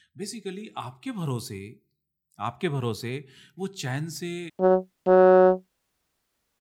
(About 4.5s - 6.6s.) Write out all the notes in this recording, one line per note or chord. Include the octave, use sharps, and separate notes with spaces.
F#3
F#3